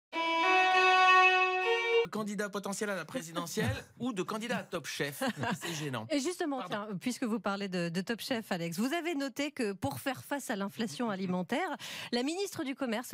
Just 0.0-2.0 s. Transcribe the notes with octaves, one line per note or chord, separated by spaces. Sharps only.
E4
F#4
F#4
A#4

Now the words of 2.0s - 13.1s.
candidat potentiel à la présidentielle ou de candidat à Top Chef. C'est gênant. Et justement, Pardon. tiens, puisque vous parlez de, de Top Chef, Alex, vous avez noté que pour faire face à l'inflation alimentaire, la ministre du Commerce,